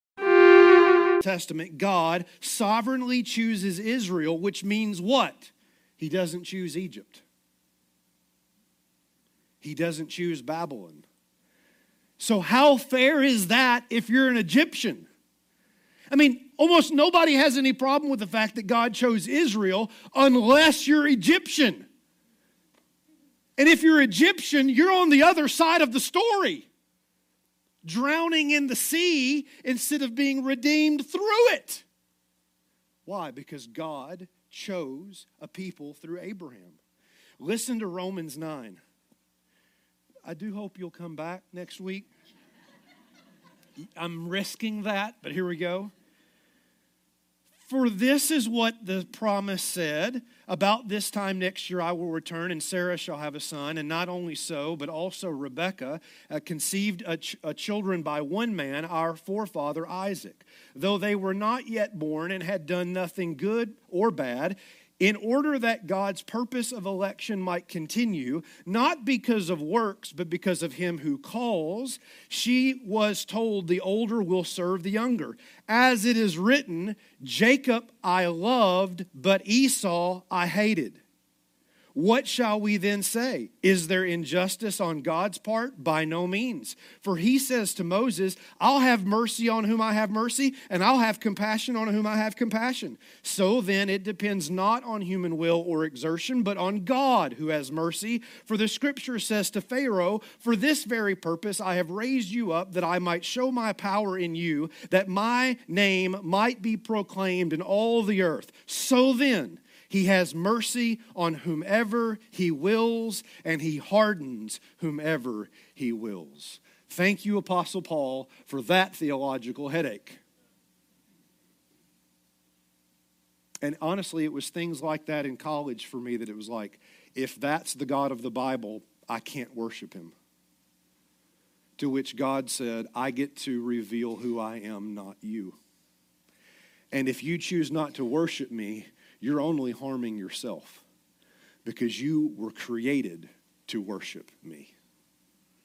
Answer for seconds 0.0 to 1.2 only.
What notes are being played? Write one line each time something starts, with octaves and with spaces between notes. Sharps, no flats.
F4 G4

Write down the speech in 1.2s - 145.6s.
Testament, God sovereignly chooses Israel, which means what? He doesn't choose Egypt, he doesn't choose Babylon. So, how fair is that if you're an Egyptian? I mean, almost nobody has any problem with the fact that God chose Israel unless you're Egyptian. And if you're Egyptian, you're on the other side of the story, drowning in the sea instead of being redeemed through it. Why? Because God chose a people through Abraham. Listen to Romans 9. I do hope you'll come back next week. I'm risking that, but here we go. For this is what the promise said About this time next year I will return, and Sarah shall have a son. And not only so, but also Rebekah uh, conceived a, ch- a children by one man, our forefather Isaac. Though they were not yet born and had done nothing good or bad, in order that God's purpose of election might continue, not because of works, but because of him who calls, she was told the older will serve the younger. As it is written, Jacob I loved, but Esau I hated. What shall we then say? Is there injustice on God's part? By no means. For he says to Moses, I'll have mercy on whom I have mercy, and I'll have compassion on whom I have compassion. So then it depends not on human will or exertion, but on God who has mercy. For the scripture says to Pharaoh, For this very purpose I have raised you up, that I might show my power in you, that my name might be proclaimed in all the earth. So then, he has mercy on whomever he wills, and he hardens whomever he wills. Thank you, Apostle Paul, for that theological headache. And honestly, it was things like that in college for me that it was like, if that's the God of the Bible, I can't worship him. To which God said, I get to reveal who I am, not you. And if you choose not to worship me, you're only harming yourself because you were created to worship me.